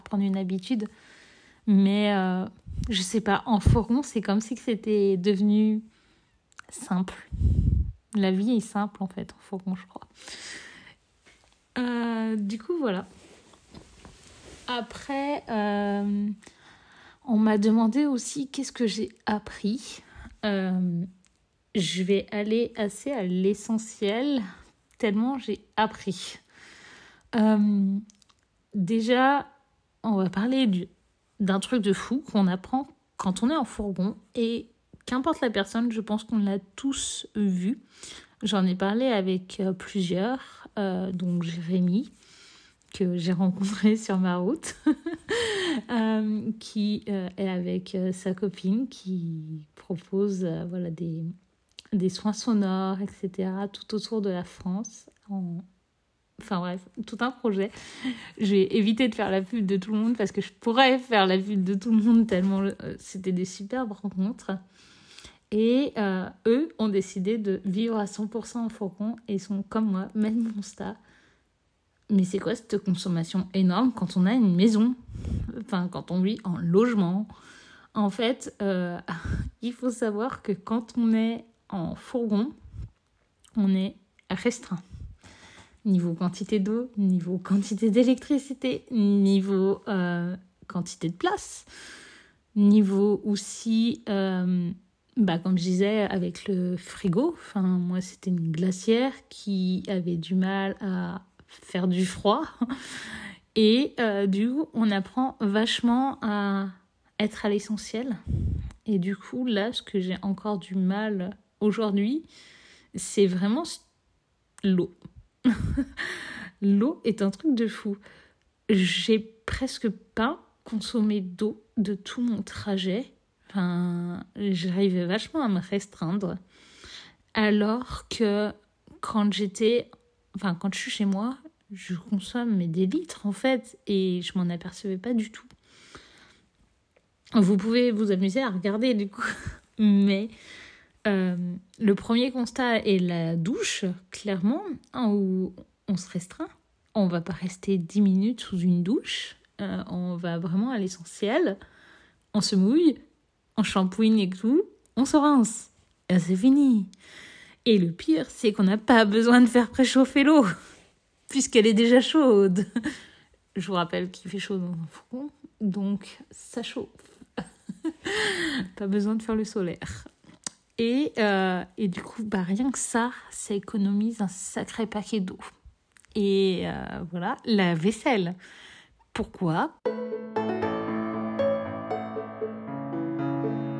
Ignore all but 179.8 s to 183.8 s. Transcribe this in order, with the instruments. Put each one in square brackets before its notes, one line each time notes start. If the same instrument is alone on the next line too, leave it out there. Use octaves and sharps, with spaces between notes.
[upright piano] A3 [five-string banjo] B4
[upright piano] A3
[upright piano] A2 [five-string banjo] A4
[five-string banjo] F#4
[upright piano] A1 [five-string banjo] A4
[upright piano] A2
A2
[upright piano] A1 [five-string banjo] C#5
[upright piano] A1
[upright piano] A3 [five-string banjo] F#5
[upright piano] A3
A3
C#3
E3
C#3
A3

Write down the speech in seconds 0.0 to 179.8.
reprendre une habitude, mais je sais pas, en forum, c'est comme si c'était devenu simple. La vie est simple en fait, au fond, je crois. Euh, du coup, voilà. Après, euh, on m'a demandé aussi qu'est-ce que j'ai appris. Euh, je vais aller assez à l'essentiel, tellement j'ai appris. déjà, on va parler d'un truc de fou qu'on apprend quand on est en fourgon et qu'importe la personne, je pense qu'on l'a tous vu. J'en ai parlé avec euh, plusieurs, euh, donc Jérémy, que j'ai rencontré sur ma route, euh, qui est avec sa copine, qui propose voilà, des, des soins sonores, etc., tout autour de la France. Enfin bref, tout un projet. J'ai évité de faire la pub de tout le monde parce que je pourrais faire la pub de tout le monde tellement euh, c'était des superbes rencontres. Et euh, eux ont décidé de vivre à 100% en faucon et sont comme moi, même constat. Mais c'est quoi cette consommation énorme quand on a une maison? Enfin, quand on vit en logement. En fait, euh, il faut savoir que quand on est en fourgon, on est restreint. Niveau quantité d'eau, niveau quantité d'électricité, niveau euh, quantité de place, niveau aussi, euh, bah, comme je disais, avec le frigo. Enfin, moi, c'était une glacière qui avait du mal à faire du froid. Et euh, du coup, on apprend vachement à être à l'essentiel. Et du coup, là, ce que j'ai encore du mal aujourd'hui, c'est vraiment l'eau. l'eau est un truc de fou. J'ai presque pas consommé d'eau de tout mon trajet. Enfin, j'arrivais vachement à me restreindre. Alors que quand j'étais, enfin, quand je suis chez moi, je consomme des litres en fait et je m'en apercevais pas du tout. Vous pouvez vous amuser à regarder du coup, mais euh, le premier constat est la douche, clairement, hein, où on se restreint. On va pas rester 10 minutes sous une douche. Euh, on va vraiment à l'essentiel. On se mouille, on shampooine et tout, on se rince. Et c'est fini. Et le pire, c'est qu'on n'a pas besoin de faire préchauffer l'eau, puisqu'elle est déjà chaude. Je vous rappelle qu'il fait chaud dans un fourgon, donc ça chauffe. pas besoin de faire le solaire. Et, euh, et du coup, bah, rien que ça, ça économise un sacré paquet d'eau. Et euh, voilà, la vaisselle. Pourquoi